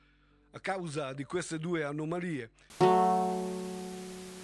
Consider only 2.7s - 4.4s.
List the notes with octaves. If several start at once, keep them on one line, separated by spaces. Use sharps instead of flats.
F#3 A3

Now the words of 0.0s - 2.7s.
A causa di queste due anomalie,